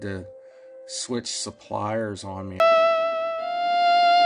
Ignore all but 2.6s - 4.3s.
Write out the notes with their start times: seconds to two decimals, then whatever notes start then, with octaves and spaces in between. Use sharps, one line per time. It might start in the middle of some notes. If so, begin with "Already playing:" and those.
Already playing: E5
3.44 F5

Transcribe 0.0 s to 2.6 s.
to switch suppliers on me